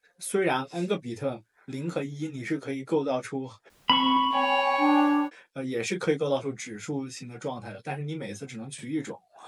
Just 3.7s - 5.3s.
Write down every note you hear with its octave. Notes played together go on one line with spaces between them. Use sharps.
C4 B5 C#6
C#5 G5 G#5
D4